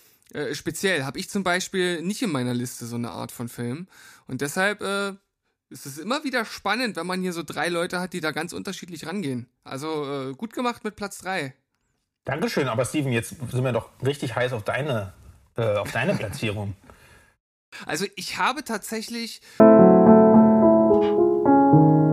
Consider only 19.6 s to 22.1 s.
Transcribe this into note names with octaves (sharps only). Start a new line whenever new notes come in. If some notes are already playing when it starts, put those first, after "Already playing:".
Already playing: A3 C4 E4
F#3
A3
A3
E4
G#3
F4
C#4
D#3